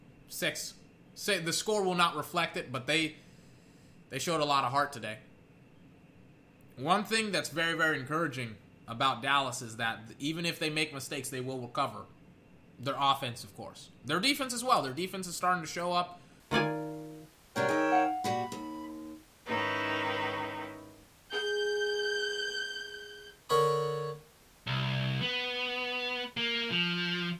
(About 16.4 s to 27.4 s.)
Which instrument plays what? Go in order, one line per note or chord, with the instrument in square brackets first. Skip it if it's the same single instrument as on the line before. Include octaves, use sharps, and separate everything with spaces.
[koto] D#3 F4 D5 G#5
[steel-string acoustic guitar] F#2 C3 D4 [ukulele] F#4 [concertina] A#4 C#5 G5
[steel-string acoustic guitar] D#3 E5 [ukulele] G#4 D#5
[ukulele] F5 F#5
[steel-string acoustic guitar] A#2 G3 F#4 [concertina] B5
[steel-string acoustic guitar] D#2
[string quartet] G#2 D#3 C#4 D#4 E4 B4
[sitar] G#4 [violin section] G6
[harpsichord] D3 A#4 C#5 B5 D#6
[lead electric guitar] C2
B3
A#3
F3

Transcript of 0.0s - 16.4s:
Six. Say the score will not reflect it, but they they showed a lot of heart today. One thing that's very very encouraging about Dallas is that even if they make mistakes, they will recover. Their offense, of course. Their defense as well. Their defense is starting to show up